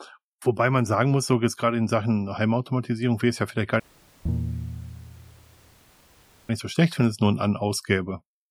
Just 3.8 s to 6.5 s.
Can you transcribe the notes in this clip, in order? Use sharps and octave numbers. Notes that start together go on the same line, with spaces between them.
E2 A#2